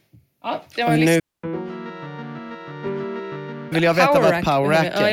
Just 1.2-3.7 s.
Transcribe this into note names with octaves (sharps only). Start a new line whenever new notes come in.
E3
F#3 A#3
E4
A#4
D3
A#3
E4
A#4
D3
G3 A#3
E4
A#4
D3
A#3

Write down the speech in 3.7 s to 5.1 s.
vill jag veta vad ett power rack Ja, är.